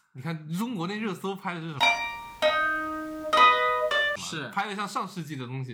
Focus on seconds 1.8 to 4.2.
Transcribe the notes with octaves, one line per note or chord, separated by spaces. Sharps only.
A#5 D6
D#4
B4 D#5
D5